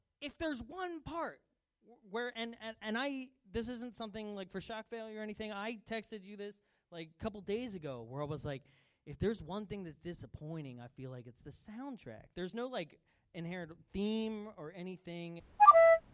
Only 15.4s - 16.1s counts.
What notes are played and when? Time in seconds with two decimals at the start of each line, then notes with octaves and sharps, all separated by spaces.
15.60 G#5
15.66 D6
15.73 E5